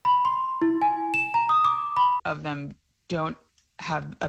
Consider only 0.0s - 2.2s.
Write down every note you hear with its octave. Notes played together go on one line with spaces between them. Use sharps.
B5
C6
E4
G#5
E7
A#5
D#6
D6
B5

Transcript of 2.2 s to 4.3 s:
of them don't have a